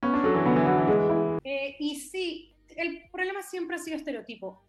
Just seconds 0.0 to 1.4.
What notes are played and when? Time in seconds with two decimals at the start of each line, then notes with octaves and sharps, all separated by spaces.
0.03 B3 C#4
0.14 D4
0.24 F#3 A4
0.34 E3
0.45 D3 B3
0.56 E3
0.66 E3 F#4
0.78 E3
0.87 G#3
1.09 E4